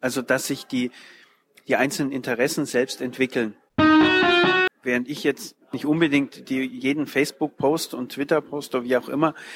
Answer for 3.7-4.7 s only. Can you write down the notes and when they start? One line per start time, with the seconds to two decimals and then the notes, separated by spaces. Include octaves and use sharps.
3.79 D#4
4.01 F#4
4.23 F4
4.45 F#4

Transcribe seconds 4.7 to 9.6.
Während ich jetzt nicht unbedingt die, jeden Facebook-Post und Twitter-Post oder wie auch immer